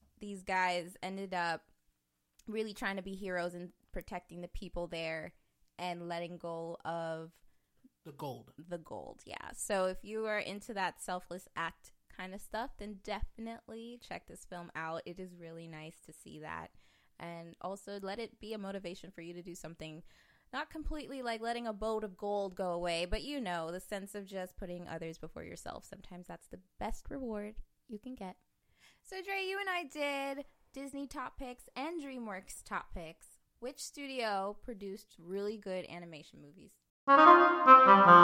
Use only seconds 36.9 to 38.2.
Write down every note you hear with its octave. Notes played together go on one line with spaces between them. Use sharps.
C#4
D#4
F4
C4
G3
F3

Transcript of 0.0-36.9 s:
these guys ended up really trying to be heroes and protecting the people there and letting go of The gold. the gold. Yeah. So if you are into that selfless act kind of stuff, then definitely check this film out. It is really nice to see that. And also let it be a motivation for you to do something not completely like letting a boat of gold go away, but you know, the sense of just putting others before yourself. Sometimes that's the best reward you can get. So Dre, you and I did Disney top picks and DreamWorks top picks. Which studio produced really good animation movies?